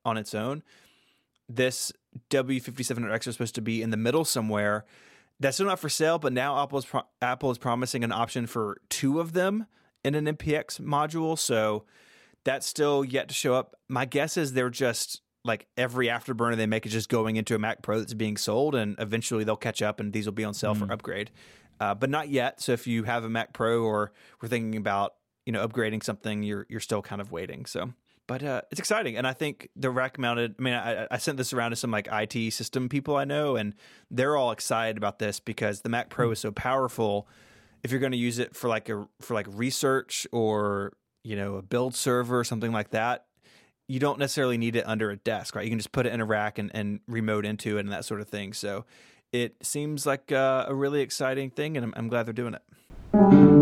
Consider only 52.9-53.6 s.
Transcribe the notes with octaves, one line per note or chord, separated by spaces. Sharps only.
G#3
G3
D3
D3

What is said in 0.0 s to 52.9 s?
on its own. This W5700X was supposed to be in the middle somewhere, that's still not for sale, but now Apple is pro- Apple is promising an option for two of them in an MPX module. So that's still yet to show up. My guess is they're just like every afterburner they make is just going into a Mac Pro that's being sold, and eventually they'll catch up, and these will be on sale for upgrade. Uh, but not yet. So if you have a Mac Pro or we're thinking about you know upgrading something, you're you're still kind of waiting. So. But uh, it's exciting, and I think the rack mounted. I mean, I, I sent this around to some like IT system people I know, and they're all excited about this because the Mac Pro is so powerful. If you're going to use it for like a for like research or you know a build server or something like that, you don't necessarily need it under a desk, right? You can just put it in a rack and, and remote into it and that sort of thing. So it seems like uh, a really exciting thing, and I'm, I'm glad they're doing it.